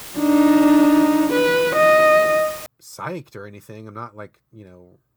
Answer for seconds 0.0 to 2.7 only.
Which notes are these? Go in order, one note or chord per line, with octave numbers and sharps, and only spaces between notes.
D4 D#4
B4
D#5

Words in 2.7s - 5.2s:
psyched or anything. I'm not like you know